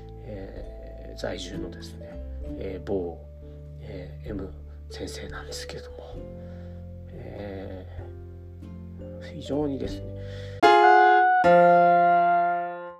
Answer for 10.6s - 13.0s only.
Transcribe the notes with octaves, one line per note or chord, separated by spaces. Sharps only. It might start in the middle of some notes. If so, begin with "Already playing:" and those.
F4 G#4
F#5
F3 F5